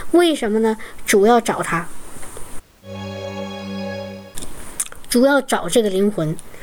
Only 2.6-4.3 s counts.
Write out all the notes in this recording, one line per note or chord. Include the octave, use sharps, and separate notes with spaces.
G2 C#5 G#5 G#6